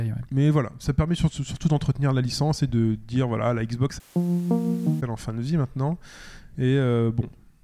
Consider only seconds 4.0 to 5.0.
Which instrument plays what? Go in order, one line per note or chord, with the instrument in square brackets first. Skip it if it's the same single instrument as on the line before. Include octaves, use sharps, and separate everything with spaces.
[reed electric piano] F3
A#3
D#3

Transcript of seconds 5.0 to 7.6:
elle est en fin de vie maintenant. Et euh, bon,